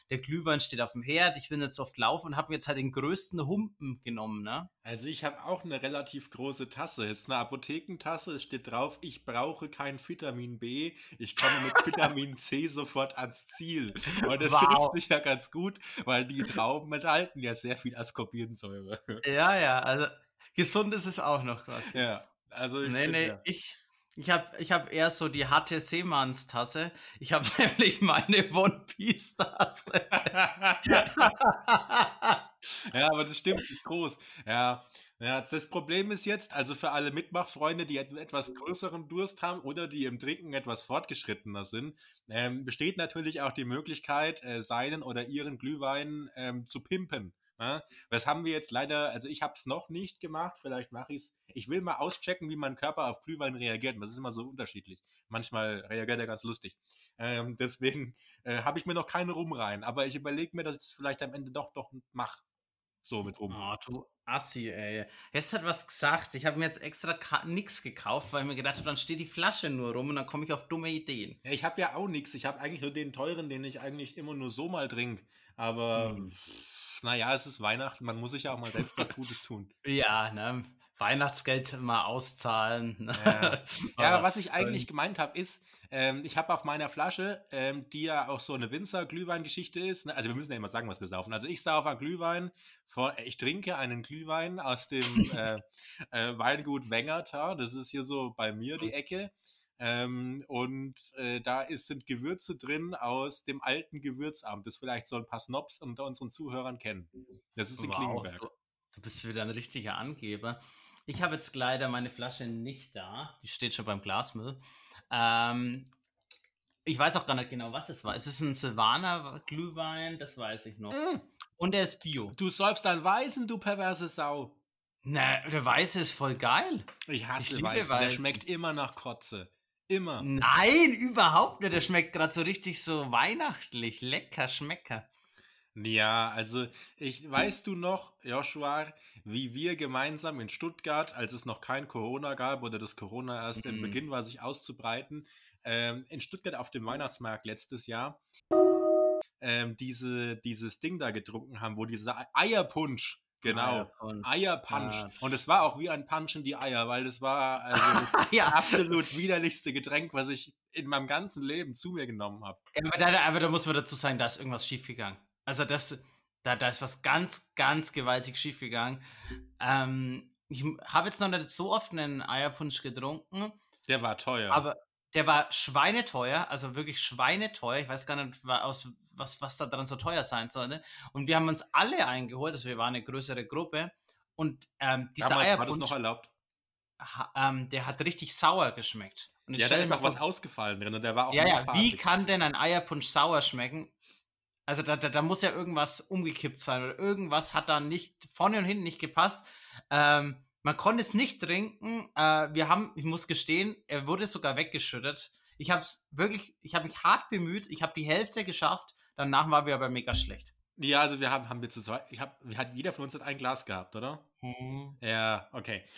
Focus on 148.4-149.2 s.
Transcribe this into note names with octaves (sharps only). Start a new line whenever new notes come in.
E4 F#4 D#5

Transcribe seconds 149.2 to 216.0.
ähm, diese dieses Ding da getrunken haben, wo dieser Eierpunsch Genau. Eierpunch. Eierpunch. Ja. Und es war auch wie ein Punch in die Eier, weil das war also das ja. absolut widerlichste Getränk, was ich in meinem ganzen Leben zu mir genommen habe. Aber, da, aber da muss man dazu sagen, da ist irgendwas schiefgegangen. Also das, da, da ist was ganz, ganz gewaltig schiefgegangen. Ähm, ich habe jetzt noch nicht so oft einen Eierpunsch getrunken. Der war teuer. Aber der war schweineteuer, also wirklich schweineteuer. Ich weiß gar nicht, aus, was, was da dran so teuer sein soll. Ne? Und wir haben uns alle eingeholt, also wir waren eine größere Gruppe. Und ähm, dieser Damals Eierpunsch, war das noch erlaubt. Ha, ähm, der hat richtig sauer geschmeckt. Und ja, da ist auch was ausgefallen drin und der war auch Ja, ja, wie kann denn ein Eierpunsch sauer schmecken? Also da, da, da muss ja irgendwas umgekippt sein oder irgendwas hat da nicht vorne und hinten nicht gepasst. Ähm, man konnte es nicht trinken. Äh, wir haben, ich muss gestehen, er wurde sogar weggeschüttet. Ich habe es wirklich, ich habe mich hart bemüht. Ich habe die Hälfte geschafft. Danach war wir aber mega schlecht. Ja, also wir haben, haben wir zu zweit, ich habe, hat jeder von uns hat ein Glas gehabt, oder? Mhm. Ja, okay.